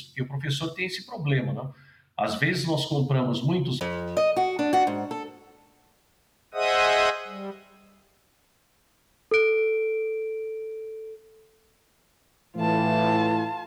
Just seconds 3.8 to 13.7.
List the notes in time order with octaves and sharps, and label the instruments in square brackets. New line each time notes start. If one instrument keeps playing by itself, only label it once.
[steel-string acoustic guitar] F2
D#5
F#4
D4
F#4
G#2
A4
[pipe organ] G#4 C5 D#5 E5 F#5 D#6
G3
[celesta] A4 D7
[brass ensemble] A2 E3 [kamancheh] F4 A5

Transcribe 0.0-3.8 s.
porque o professor tem esse problema, né? Às vezes nós compramos muitos